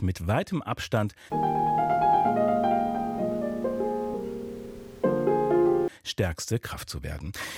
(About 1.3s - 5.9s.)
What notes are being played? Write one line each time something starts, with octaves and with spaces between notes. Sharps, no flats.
D#3 G3 A#3 G#5
G5
G#5
G#5
F5
F5
G#5
G5
A#2 G#3 F5
D#5
F5
G5
F5
G5
A#2 F3 G#3 D#5
D5
C5
G#4
C3 G3 A#3
D3 F3 A#3 C5
G#4
F4
G4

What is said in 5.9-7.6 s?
stärkste Kraft zu werden.